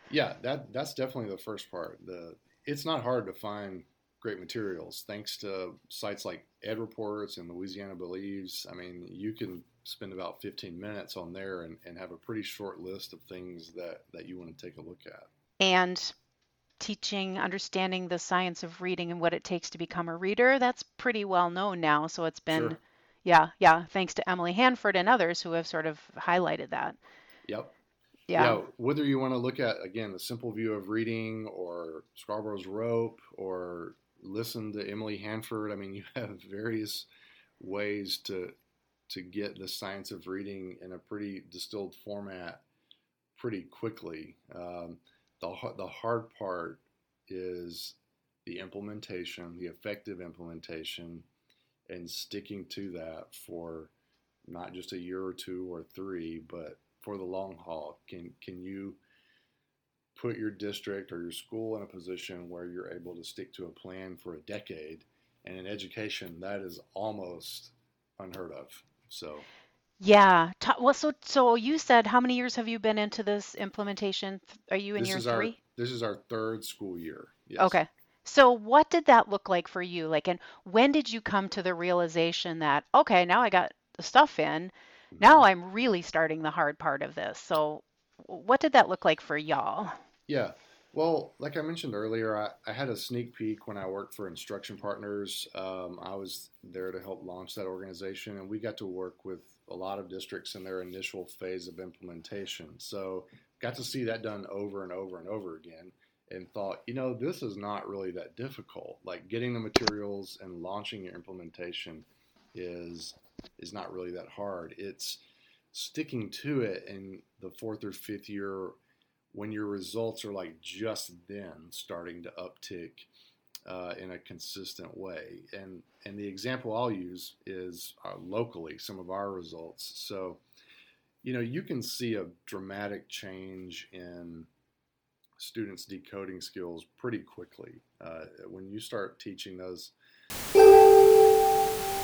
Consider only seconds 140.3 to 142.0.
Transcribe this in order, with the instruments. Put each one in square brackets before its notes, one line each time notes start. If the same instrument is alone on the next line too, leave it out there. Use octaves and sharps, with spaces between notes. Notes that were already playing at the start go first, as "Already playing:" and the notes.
[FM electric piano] G4 A4 G5